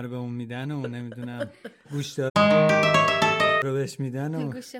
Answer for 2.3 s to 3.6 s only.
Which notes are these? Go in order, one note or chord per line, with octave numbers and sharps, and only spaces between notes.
G#3
D#3
G4
E5
C#5
E5
A4
D#5